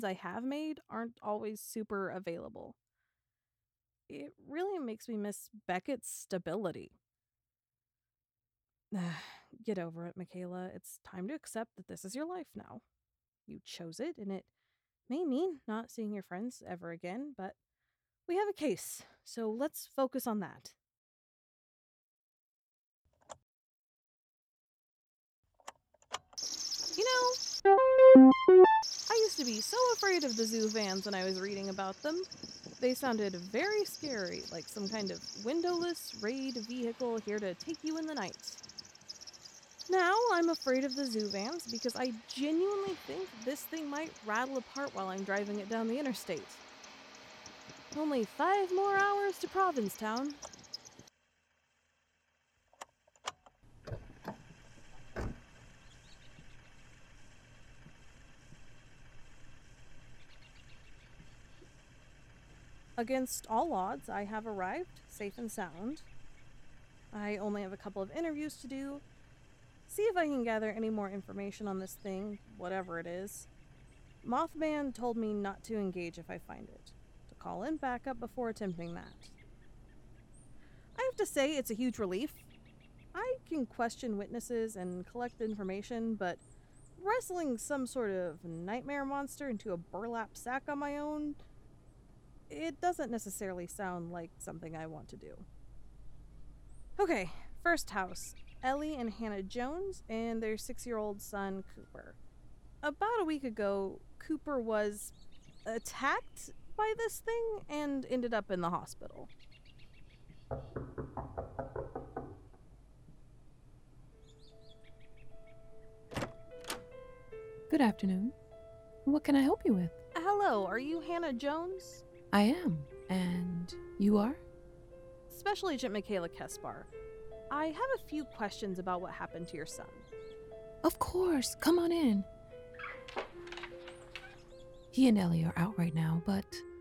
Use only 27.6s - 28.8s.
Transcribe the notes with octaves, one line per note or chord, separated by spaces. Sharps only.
G4
C5
C5
C4
C6
F#4
A5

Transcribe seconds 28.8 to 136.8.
I used to be so afraid of the zoo vans when I was reading about them. They sounded very scary, like some kind of windowless raid vehicle here to take you in the night. Now I'm afraid of the zoo vans because I genuinely think this thing might rattle apart while I'm driving it down the interstate. Only five more hours to Provincetown. Against all odds, I have arrived, safe and sound. I only have a couple of interviews to do, see if I can gather any more information on this thing, whatever it is. Mothman told me not to engage if I find it, to call in backup before attempting that. I have to say, it's a huge relief. I can question witnesses and collect information, but wrestling some sort of nightmare monster into a burlap sack on my own, it doesn't necessarily sound like something I want to do. Okay, first house Ellie and Hannah Jones and their six year old son, Cooper. About a week ago, Cooper was attacked by this thing and ended up in the hospital. Good afternoon. What can I help you with? Hello, are you Hannah Jones? I am. And you are? Special Agent McKayla Kespar. I have a few questions about what happened to your son. Of course. Come on in. He and Ellie are out right now, but